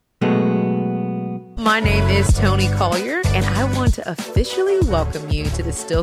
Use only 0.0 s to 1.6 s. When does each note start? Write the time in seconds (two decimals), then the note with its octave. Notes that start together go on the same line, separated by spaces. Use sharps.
0.21 B2 F#3 G#3 A3 B3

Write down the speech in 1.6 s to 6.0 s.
My name is Toni Collier, and I want to officially welcome you to the Still